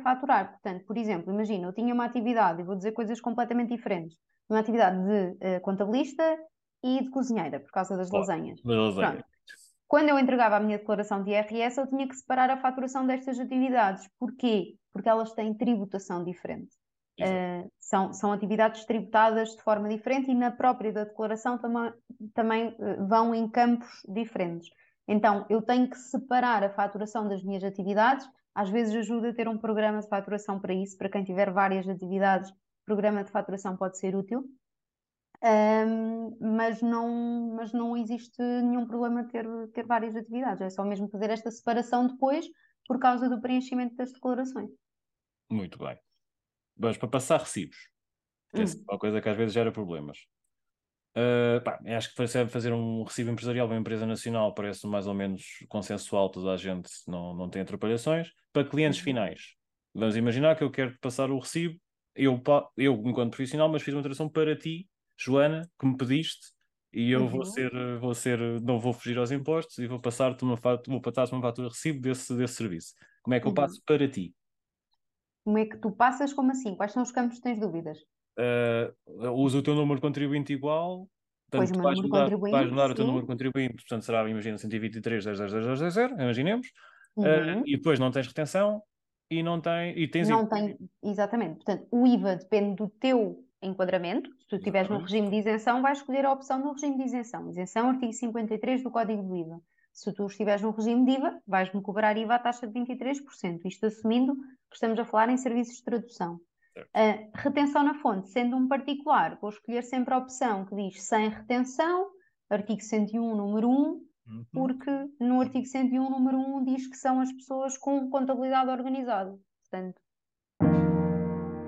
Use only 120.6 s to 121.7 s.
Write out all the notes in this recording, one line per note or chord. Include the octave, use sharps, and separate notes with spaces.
F2 D#3 A#3